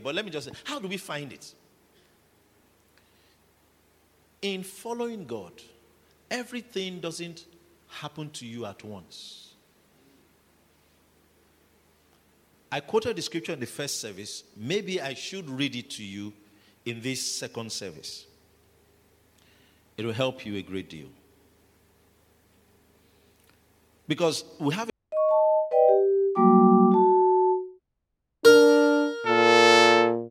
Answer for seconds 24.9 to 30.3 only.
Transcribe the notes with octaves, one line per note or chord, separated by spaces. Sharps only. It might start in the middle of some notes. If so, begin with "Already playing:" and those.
D#5 C#6
D#5 A5
B4 D5 D#5 G5
G4
F#3 G3 A#3 F#4 G5 D6
F#4 A5
D4 A#4
A#2 A4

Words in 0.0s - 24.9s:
but let me just say, how do we find it? in following God, everything doesn't happen to you at once. I quoted the scripture in the first service. Maybe I should read it to you in this second service. It will help you a great deal. Because we have